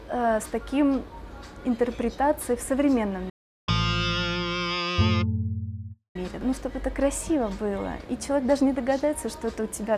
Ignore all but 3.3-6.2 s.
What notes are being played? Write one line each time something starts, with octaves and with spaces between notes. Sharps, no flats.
A1 F3
F#2 A2 A3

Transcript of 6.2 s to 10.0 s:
мире, ну, чтобы это красиво было. И человек даже не догадается, что это у тебя